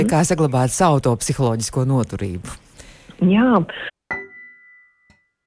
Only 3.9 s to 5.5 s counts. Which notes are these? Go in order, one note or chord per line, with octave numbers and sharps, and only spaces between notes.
B6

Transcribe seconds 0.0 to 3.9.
vai kā saglabāt savu to psiholoģisko noturību? Jā,